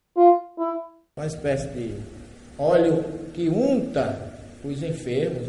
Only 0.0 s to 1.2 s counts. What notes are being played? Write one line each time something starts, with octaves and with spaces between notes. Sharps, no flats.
F4
E4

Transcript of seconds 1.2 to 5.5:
uma espécie de óleo que unta os enfermos